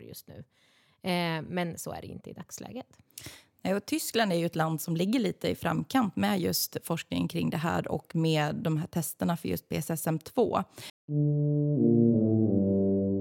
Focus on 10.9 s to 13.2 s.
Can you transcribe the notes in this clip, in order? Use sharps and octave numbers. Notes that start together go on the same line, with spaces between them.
D3
A#2
A2
G2